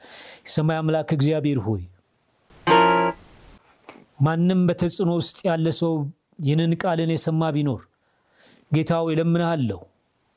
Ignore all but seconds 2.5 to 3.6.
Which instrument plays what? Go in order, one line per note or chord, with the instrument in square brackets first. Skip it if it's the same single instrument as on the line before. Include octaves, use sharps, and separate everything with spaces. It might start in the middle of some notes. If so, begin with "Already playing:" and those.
[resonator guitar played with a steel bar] F3 C#4 E4 A#4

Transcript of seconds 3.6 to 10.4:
ማንም በተጽዕኖ ውስጥ ያለ ሰው ይህንን ቃልን የሰማ ቢኖር ጌታ ሆይ እለምንሃለሁ፣